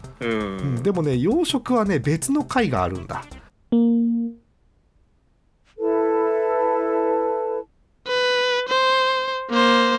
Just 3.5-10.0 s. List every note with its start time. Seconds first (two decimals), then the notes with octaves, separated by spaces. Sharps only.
3.72 A#3
5.79 E4 A4 B4 A5
8.07 B4
8.69 C5
9.50 A#3 C5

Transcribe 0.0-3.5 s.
うん、うん。でもね洋食はね別の回があるんだ、